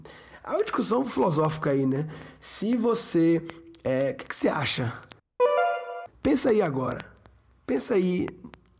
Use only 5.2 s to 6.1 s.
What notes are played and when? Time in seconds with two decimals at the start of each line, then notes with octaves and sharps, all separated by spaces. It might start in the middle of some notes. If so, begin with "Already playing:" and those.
5.40 B4
5.46 D5
5.57 F5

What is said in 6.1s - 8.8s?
Pensa aí agora. Pensa aí